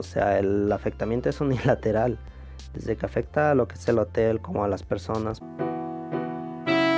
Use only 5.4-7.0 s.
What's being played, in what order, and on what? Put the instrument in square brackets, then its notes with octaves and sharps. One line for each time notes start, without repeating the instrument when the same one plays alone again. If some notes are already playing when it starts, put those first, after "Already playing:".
Already playing: [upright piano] E3 B3 F#4
E3 B3 F#4
E3 B3 F#4
[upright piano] C#3 F#3 C#4 F#4 [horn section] E4